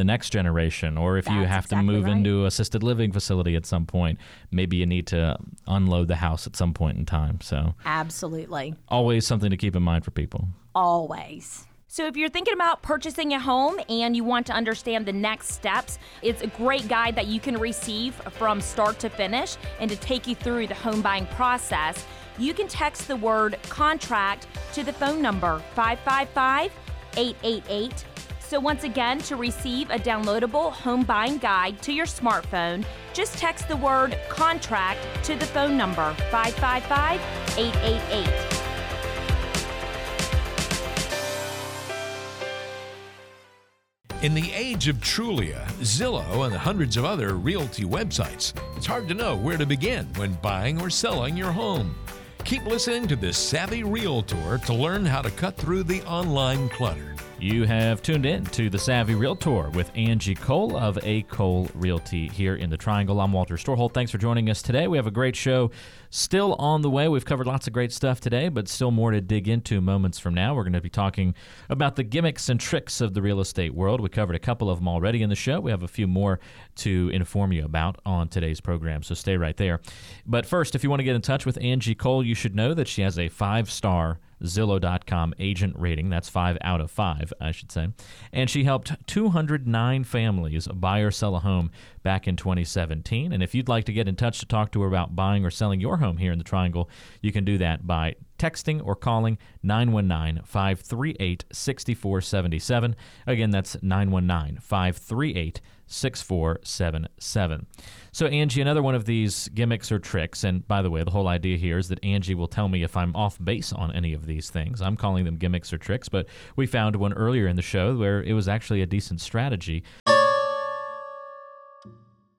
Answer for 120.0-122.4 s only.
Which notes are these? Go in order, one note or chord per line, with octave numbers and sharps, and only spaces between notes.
C#5 D5 A5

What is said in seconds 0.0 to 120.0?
the next generation or if That's you have exactly to move right. into assisted living facility at some point maybe you need to unload the house at some point in time so absolutely always something to keep in mind for people always so, if you're thinking about purchasing a home and you want to understand the next steps, it's a great guide that you can receive from start to finish and to take you through the home buying process. You can text the word contract to the phone number 555 888. So, once again, to receive a downloadable home buying guide to your smartphone, just text the word contract to the phone number 555 888. In the age of Trulia, Zillow, and the hundreds of other realty websites, it's hard to know where to begin when buying or selling your home. Keep listening to this Savvy Realtor to learn how to cut through the online clutter. You have tuned in to the Savvy Realtor with Angie Cole of A. Cole Realty here in the Triangle. I'm Walter Storholt. Thanks for joining us today. We have a great show still on the way. We've covered lots of great stuff today, but still more to dig into moments from now. We're going to be talking about the gimmicks and tricks of the real estate world. We covered a couple of them already in the show. We have a few more to inform you about on today's program, so stay right there. But first, if you want to get in touch with Angie Cole, you should know that she has a five star Zillow.com agent rating. That's five out of five, I should say. And she helped 209 families buy or sell a home back in 2017. And if you'd like to get in touch to talk to her about buying or selling your home here in the Triangle, you can do that by texting or calling 919 538 6477. Again, that's 919 538 6477. So, Angie, another one of these gimmicks or tricks, and by the way, the whole idea here is that Angie will tell me if I'm off base on any of these things. I'm calling them gimmicks or tricks, but we found one earlier in the show where it was actually a decent strategy.